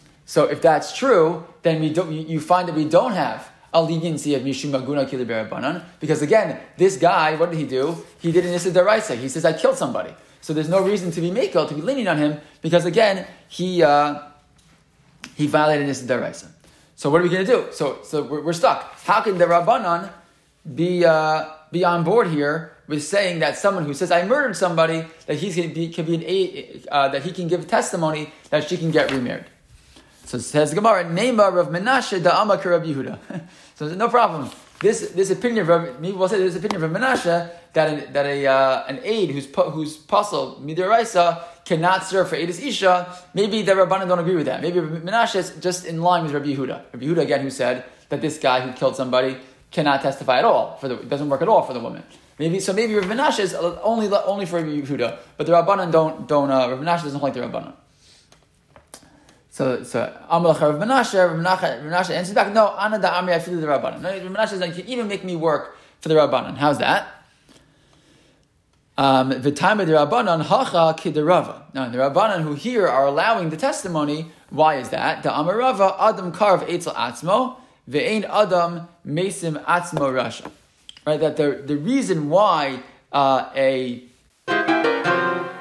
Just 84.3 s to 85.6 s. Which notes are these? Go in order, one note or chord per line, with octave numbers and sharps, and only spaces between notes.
G#3 E4 F4 G4 C5
A#3 E4 G4 E5 G5 G#5
C#4 A#4 B4 D5
C3 F3 F#3 C4 E4 C5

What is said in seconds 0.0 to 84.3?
so if that's true, then we don't, you find that we don't have a leniency of Mishum Maguna Kiliberabanan. Because again, this guy, what did he do? He did an Issa Daraisa. He says, I killed somebody. So there's no reason to be Mako, to be lenient on him, because again, he, uh, he violated Issa Daraisa. So what are we going to do? So, so we're, we're, stuck. How can the Rabbanan be, uh, be on board here with saying that someone who says, I murdered somebody, that, going to be, can be an, uh, that he can give testimony that she can get remarried? So it says Gemara, Neymar of Menashe da Amakar Rabbi Yehuda. so no problem. This this opinion of maybe we'll say this opinion of Menashe that a, that a uh, an aide who's who's puzzled midiraisa cannot serve for Aedis Isha. Maybe the Rabbanan don't agree with that. Maybe Menashe is just in line with Rabbi Yehuda. Rabbi Yehuda again, who said that this guy who killed somebody cannot testify at all for the it doesn't work at all for the woman. Maybe so. Maybe Rabbi Menashe is only only for Yehuda, but the Rabbanan don't don't. Uh, Rabbi Menashe doesn't like the Rabbanan. So, so Amalach Rav Menashe, Rav Menashe answers back, no, Ana da Amri, I feel the Rabbanan. No, Rav Menashe says, you can even make me work for the Rabbanan. How's that? Um, the time of the Rabbanan, hacha kiderava. Now, the Rabbanan who here are allowing the testimony, why is that? The Amarava, Adam Karv Eitzel Atzmo, Ve'ein Adam Mesim Atzmo Rasha. Right, that the, the reason why uh, a,